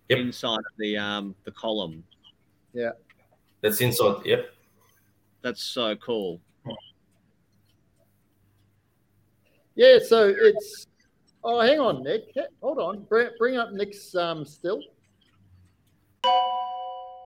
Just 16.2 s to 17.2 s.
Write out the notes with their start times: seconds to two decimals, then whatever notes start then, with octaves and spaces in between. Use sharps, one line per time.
16.24 C5 F#5 B5